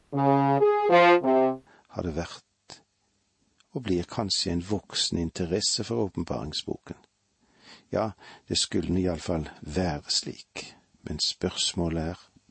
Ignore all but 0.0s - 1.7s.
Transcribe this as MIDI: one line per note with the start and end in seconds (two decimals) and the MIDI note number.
0.14 0.59 49
0.60 0.86 68
0.89 1.14 53
1.22 1.49 48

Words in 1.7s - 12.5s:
hadde vært og blir kanskje en voksen interesse for åpenbaringsboken. Ja, det skulle iallfall være slik, men spørsmålet er